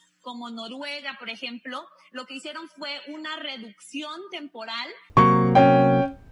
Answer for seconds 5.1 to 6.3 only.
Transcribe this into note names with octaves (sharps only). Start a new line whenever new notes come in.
C3 F#3 A#3 C#6
C#4 G5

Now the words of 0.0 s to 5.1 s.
como Noruega, por ejemplo, lo que hicieron fue una reducción temporal